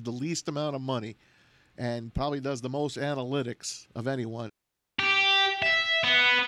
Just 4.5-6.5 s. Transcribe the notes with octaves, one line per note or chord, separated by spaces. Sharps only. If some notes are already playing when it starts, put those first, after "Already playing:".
G4
E5
B3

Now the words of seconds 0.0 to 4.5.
the least amount of money and probably does the most analytics of anyone,